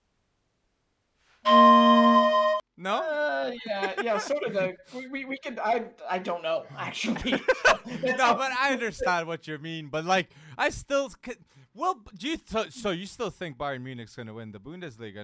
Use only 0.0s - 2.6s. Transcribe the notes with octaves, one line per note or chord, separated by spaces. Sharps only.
A#3 D#5 C6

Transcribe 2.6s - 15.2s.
No? Uh, yeah, yeah. So did the. We, we, we could. I I don't know actually. no, but I understand what you mean. But like, I still. c- Well, do you th- so you still think Bayern Munich's gonna win the Bundesliga?